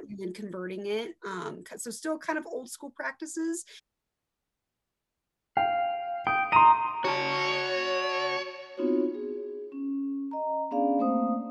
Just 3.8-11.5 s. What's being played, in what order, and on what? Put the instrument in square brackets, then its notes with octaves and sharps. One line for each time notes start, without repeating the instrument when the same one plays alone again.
[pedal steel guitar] F5 [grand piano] G5
[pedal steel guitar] G5 [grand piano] D#6
[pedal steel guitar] D#5 A#5 [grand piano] C6 D#7
[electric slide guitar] F#4 A5 [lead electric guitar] C#5
[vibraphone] B3 C4 D#4 F4 F#4 C#5
G#4
C#4
D#5 A#5
B3 C#4 D4 G#4 D5 F5
A3 A#3 C4 C5 F5 D#6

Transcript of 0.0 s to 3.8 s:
and then converting it. Um, so still kind of old school practices.